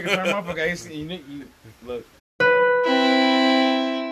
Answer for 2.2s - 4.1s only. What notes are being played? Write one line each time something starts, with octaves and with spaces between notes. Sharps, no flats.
B4
C4 E4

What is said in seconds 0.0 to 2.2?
nigga turned my fucking AC. You, you, look,